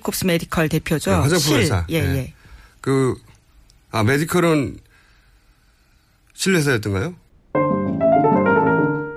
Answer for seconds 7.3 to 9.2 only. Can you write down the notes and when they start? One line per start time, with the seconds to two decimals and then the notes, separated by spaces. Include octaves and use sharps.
7.55 D3 C5
7.70 G2
7.86 A1
8.01 A1 E5
8.12 F5
8.16 D3
8.24 A4
8.32 G2 C5
8.46 A1 A#4
8.56 A4
8.63 A1 A#4
8.78 D3